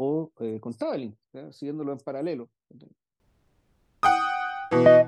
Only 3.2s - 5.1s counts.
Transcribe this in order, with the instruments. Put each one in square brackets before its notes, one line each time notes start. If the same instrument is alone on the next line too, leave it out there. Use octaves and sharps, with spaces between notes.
[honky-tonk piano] F#5 G5 D#6
B2 E3
[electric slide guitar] D#5